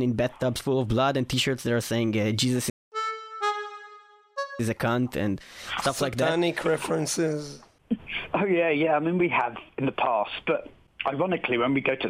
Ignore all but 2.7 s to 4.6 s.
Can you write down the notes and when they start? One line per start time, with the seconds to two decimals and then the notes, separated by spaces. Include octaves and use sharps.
2.95 A4
3.42 G#4
4.38 C#5